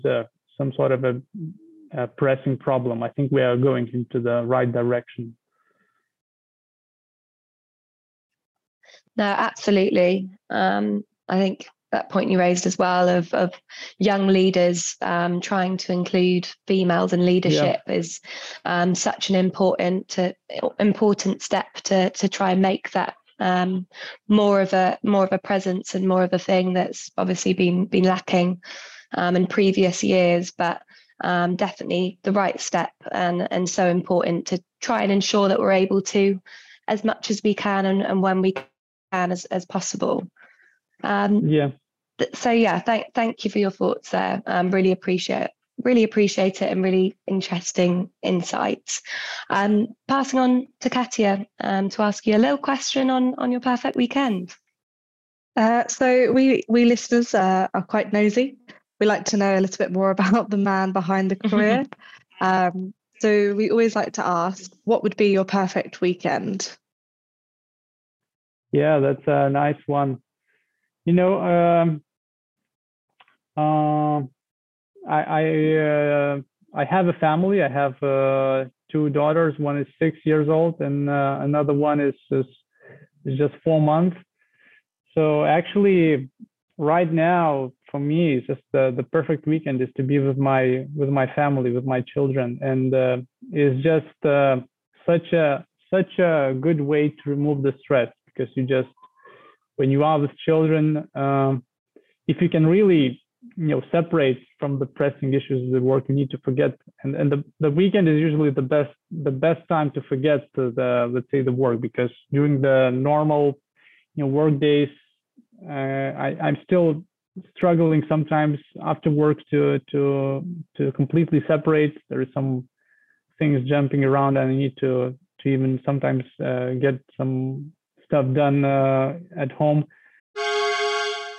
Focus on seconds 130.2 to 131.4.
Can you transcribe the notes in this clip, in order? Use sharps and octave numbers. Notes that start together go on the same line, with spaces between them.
G#4 F5 C#6 G6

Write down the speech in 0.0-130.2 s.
a some sort of a, a, pressing problem. I think we are going into the right direction. No, absolutely. Um, I think that point you raised as well of of young leaders um, trying to include females in leadership yeah. is um, such an important to, important step to to try and make that um, more of a more of a presence and more of a thing that's obviously been been lacking um, in previous years, but um, definitely the right step and and so important to try and ensure that we're able to as much as we can and, and when we can as, as possible. Um, yeah so yeah, thank thank you for your thoughts there. Um, really appreciate really appreciate it and really interesting insights. Um, passing on to Katia um, to ask you a little question on on your perfect weekend. Uh, so we we listeners uh, are quite nosy. We like to know a little bit more about the man behind the career. um, so we always like to ask, what would be your perfect weekend? Yeah, that's a nice one. You know, um, uh, I I, uh, I have a family. I have uh, two daughters. One is six years old, and uh, another one is, is is just four months. So actually, right now for me, it's just the the perfect weekend is to be with my with my family, with my children, and uh, it's just uh, such a such a good way to remove the stress because you just when you are with children, um, if you can really you know separate from the pressing issues of the work you need to forget and, and the, the weekend is usually the best the best time to forget the, the let's say the work because during the normal you know work days I, I'm still struggling sometimes after work to to to completely separate. There is some things jumping around, and I need to to even sometimes uh, get some stuff done uh, at home.